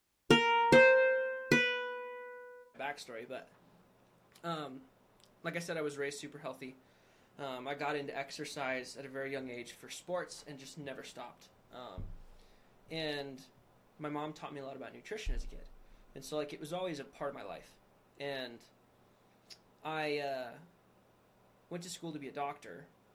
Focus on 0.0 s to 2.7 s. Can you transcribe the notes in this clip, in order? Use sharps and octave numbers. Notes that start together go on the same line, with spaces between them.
A#4
C5
B4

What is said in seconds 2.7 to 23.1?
backstory. But um, like I said, I was raised super healthy. Um, I got into exercise at a very young age for sports and just never stopped. Um, and my mom taught me a lot about nutrition as a kid, and so like it was always a part of my life. And I uh, went to school to be a doctor,